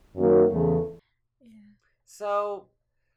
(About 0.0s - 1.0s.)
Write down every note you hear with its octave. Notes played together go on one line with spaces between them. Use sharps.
F#2 D#3 F#3 A#3
E2 C#3 E3 A3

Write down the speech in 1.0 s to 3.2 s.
Yeah. So